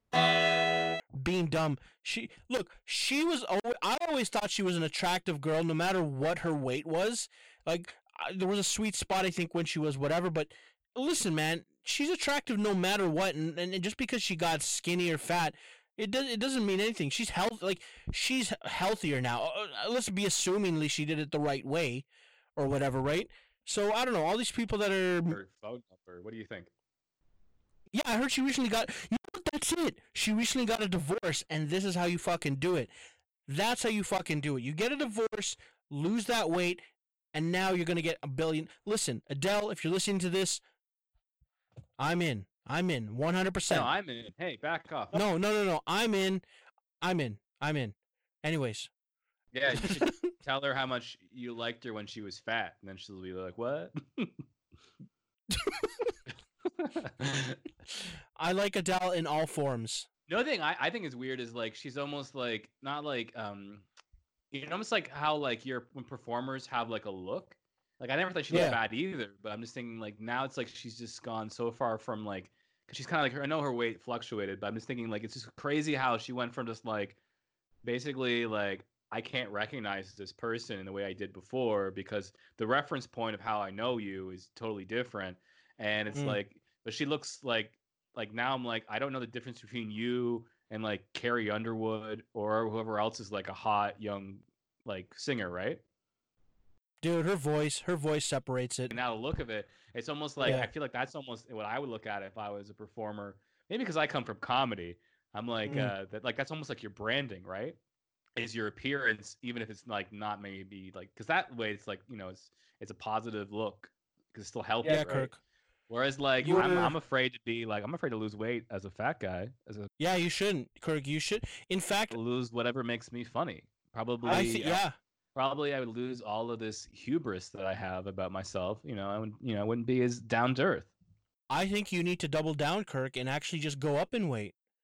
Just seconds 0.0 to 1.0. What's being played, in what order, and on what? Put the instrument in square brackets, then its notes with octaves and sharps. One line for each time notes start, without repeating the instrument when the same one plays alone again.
[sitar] E2 B3 [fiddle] E5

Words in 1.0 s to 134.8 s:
being dumb. She look, she was. Always, I always thought she was an attractive girl, no matter what her weight was. Like I, there was a sweet spot, I think, when she was whatever. But listen, man, she's attractive no matter what, and, and just because she got skinny or fat. It does. It doesn't mean anything. She's health. Like she's healthier now. Uh, uh, Let's be assumingly she did it the right way, or whatever, right? So I don't know. All these people that are phone number. What do you think? Yeah, I heard she recently got. You know what? That's it. She recently got a divorce, and this is how you fucking do it. That's how you fucking do it. You get a divorce, lose that weight, and now you're gonna get a billion. Listen, Adele, if you're listening to this, I'm in. I'm in. 100%. No, percent I'm in. Hey, back off. No, no, no, no. I'm in. I'm in. I'm in. Anyways, Yeah, you should tell her how much you liked her when she was fat, and then she'll be like, "What?" I like Adele in all forms. Another thing I, I think is weird is like she's almost like not like um, you know, almost like how like your when performers have like a look. Like I never thought she looked Yeah. bad either, but I'm just thinking like now it's like she's just gone so far from like because she's kind of like her. I know her weight fluctuated, but I'm just thinking like it's just crazy how she went from just like basically like I can't recognize this person in the way I did before because the reference point of how I know you is totally different, and it's Mm. like but she looks like like now I'm like I don't know the difference between you and like Carrie Underwood or whoever else is like a hot young like singer, right? Dude, her voice, her voice separates it. And now the look of it, it's almost like Yeah. I feel like that's almost what I would look at if I was a performer. Maybe because I come from comedy, I'm like Mm. uh, that. Like that's almost like your branding, right? Is your appearance, even if it's like not maybe like because that way it's like you know it's it's a positive look because it's still healthy, Yeah, right? Kirk. Whereas like I'm, I'm afraid to be like I'm afraid to lose weight as a fat guy, as a Yeah, you shouldn't, Kirk. You should. In fact, lose whatever makes me funny. Probably I think yeah. probably I would lose all of this hubris that I have about myself. You know, I would, you know, I wouldn't be as down to earth. I think you need to double down, Kirk, and actually just go up in weight,